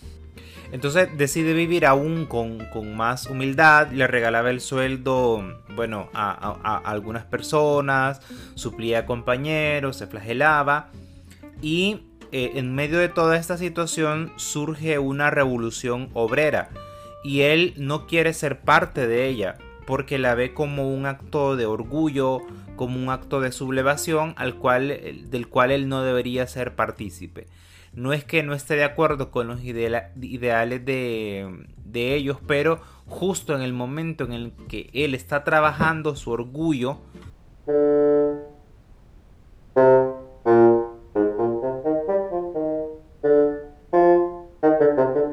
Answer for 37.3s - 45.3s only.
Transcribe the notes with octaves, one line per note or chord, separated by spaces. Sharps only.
D3
C3
A#2
G#2
A#2
C3
D#3
G3
F3
D#3
D3
F3
D#3
D3
C3
D3